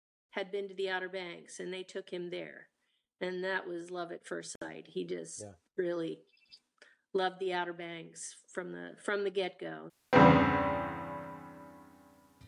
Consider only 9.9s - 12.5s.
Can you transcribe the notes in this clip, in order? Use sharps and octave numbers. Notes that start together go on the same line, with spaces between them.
E2 G2 C#3 B3 C4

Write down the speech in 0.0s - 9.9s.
had been to the Outer Banks and they took him there. And that was love at first sight. He just yeah. really loved the Outer Banks from the from the get-go.